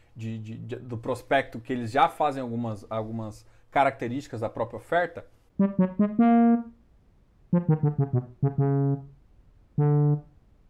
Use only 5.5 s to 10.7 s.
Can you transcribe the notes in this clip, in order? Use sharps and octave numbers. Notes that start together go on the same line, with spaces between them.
G3
F#3
G#3
A#3
F3
D#3
D3
C#3
B2
C#3
C#3
D3